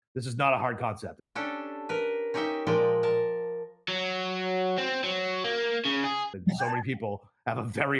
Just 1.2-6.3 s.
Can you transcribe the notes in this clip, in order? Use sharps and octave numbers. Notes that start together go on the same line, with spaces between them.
C#4 D4 G4 A4
A#4 B4
C#4 D#4 G4 C#5 E5 G5
A#2 F3 G#3 A#4 D5 G5
A#4 A5
F#3
C4
F#3
A#3
C#3
G#4